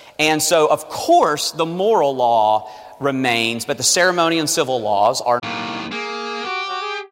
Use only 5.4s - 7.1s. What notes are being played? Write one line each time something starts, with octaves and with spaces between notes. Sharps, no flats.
D#2 A2 A#3
A#3 G#4
F#4 G4
F#4
G#4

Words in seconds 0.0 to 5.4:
And so, of course, the moral law remains, but the ceremonial and civil laws are